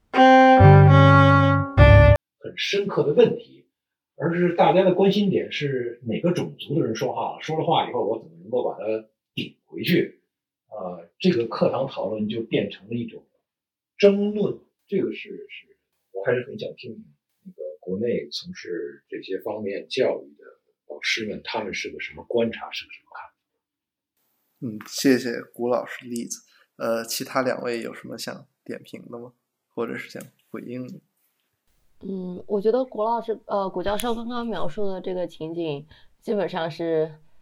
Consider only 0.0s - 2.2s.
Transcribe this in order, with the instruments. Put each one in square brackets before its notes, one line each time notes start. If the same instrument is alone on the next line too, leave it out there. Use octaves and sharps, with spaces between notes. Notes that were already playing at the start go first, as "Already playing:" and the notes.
[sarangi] C4
[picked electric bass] G2 D3 [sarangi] G3
[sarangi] C#4
[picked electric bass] G1 C#2 G#2 [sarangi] D4